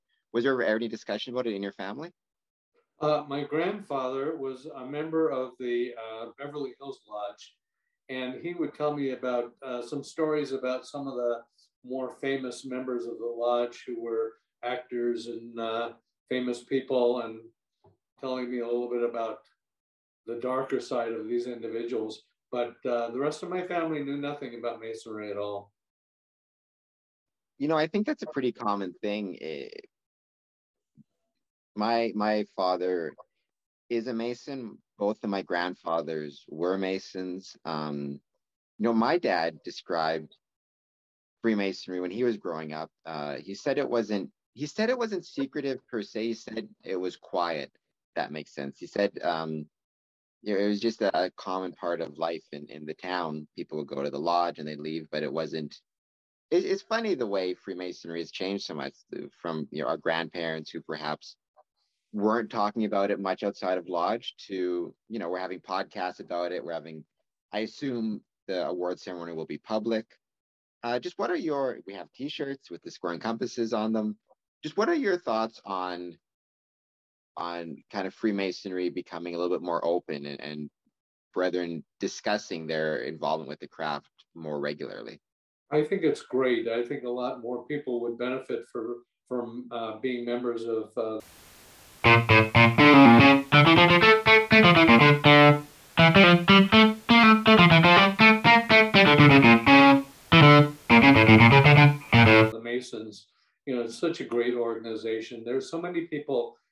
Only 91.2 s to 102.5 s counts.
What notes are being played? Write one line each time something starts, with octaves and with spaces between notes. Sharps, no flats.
A#2
A2
A#2
D3
C#3
A#2
C#3
D3
E3
F3
F3
A3
A3
A3
F3
E3
A#2
D3
D3
E3
G3
F3
G3
A3
A#3
A3
A3
F3
E3
F3
G3
A3
A#3
A3
G3
D3
D3
C#3
A#2
C#3
E3
D3
A#2
C#3
A2
A2
A#2
C#3
D3
D3
A#2
A2